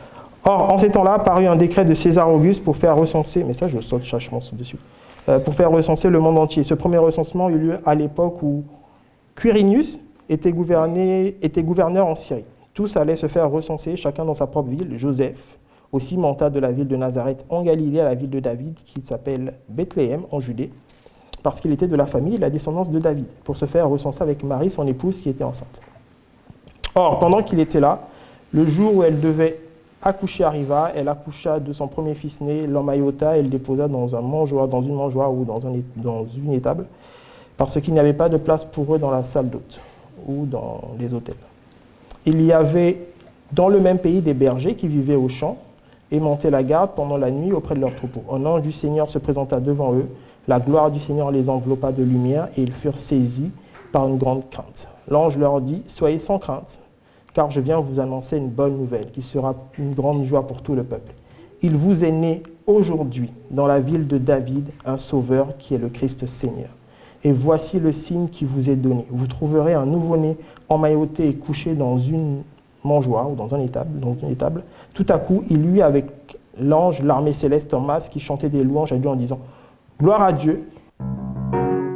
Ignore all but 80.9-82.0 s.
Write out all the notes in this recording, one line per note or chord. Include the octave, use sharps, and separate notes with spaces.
C2
C2
C2
C#3 F#4 A#4
F#3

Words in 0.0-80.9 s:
Or, en ces temps-là, parut un décret de César Auguste pour faire recenser, mais ça je saute chachement dessus, euh, pour faire recenser le monde entier. Ce premier recensement eut lieu à l'époque où Quirinius était, était gouverneur en Syrie. Tous allaient se faire recenser, chacun dans sa propre ville. Joseph aussi monta de la ville de Nazareth en Galilée à la ville de David, qui s'appelle Bethléem en Judée, parce qu'il était de la famille et la descendance de David, pour se faire recenser avec Marie, son épouse, qui était enceinte. Or, pendant qu'il était là, le jour où elle devait accoucher arriva, elle accoucha de son premier fils né, l'emmaillota et le déposa dans un mangeoire, dans une mangeoire ou dans, un, dans une étable, parce qu'il n'y avait pas de place pour eux dans la salle d'hôte ou dans les hôtels. Il y avait dans le même pays des bergers qui vivaient au champ et montaient la garde pendant la nuit auprès de leurs troupeaux. Un ange du Seigneur se présenta devant eux, la gloire du Seigneur les enveloppa de lumière et ils furent saisis par une grande crainte. L'ange leur dit, Soyez sans crainte, car je viens vous annoncer une bonne nouvelle qui sera une grande joie pour tout le peuple. Il vous est né aujourd'hui dans la ville de David un sauveur qui est le Christ Seigneur. Et voici le signe qui vous est donné. Vous trouverez un nouveau-né emmailloté et couché dans une mangeoire ou dans, un étable, une étable. Tout à coup, il lui avec l'ange, l'armée céleste en masse, qui chantait des louanges à Dieu en disant Gloire à Dieu